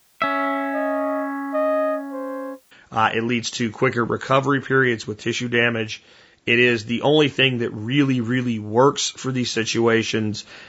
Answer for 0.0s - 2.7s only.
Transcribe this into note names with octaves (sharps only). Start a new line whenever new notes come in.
C#4 E5
D#5
D#5
C5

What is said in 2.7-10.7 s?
Uh, it leads to quicker recovery periods with tissue damage. It is the only thing that really, really works for these situations.